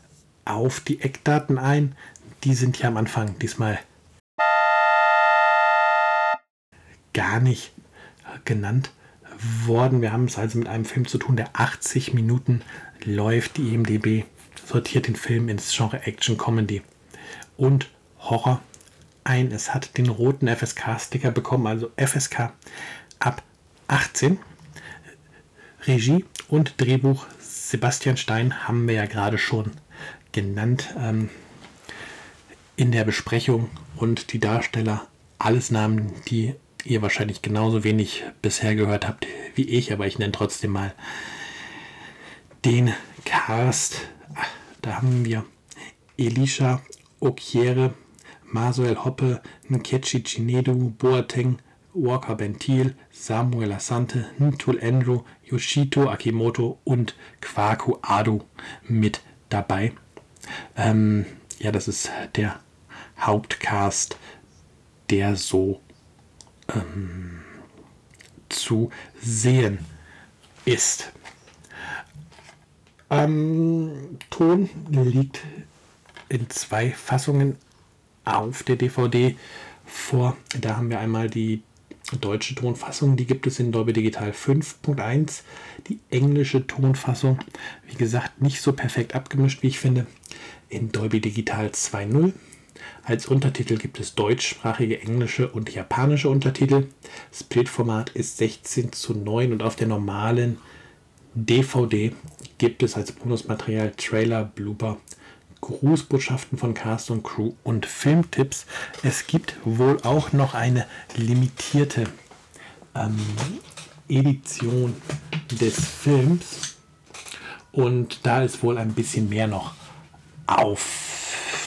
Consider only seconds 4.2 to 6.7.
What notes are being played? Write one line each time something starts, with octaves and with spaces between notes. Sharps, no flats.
D#5 F5 A5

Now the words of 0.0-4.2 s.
auf die Eckdaten ein. Die sind ja am Anfang diesmal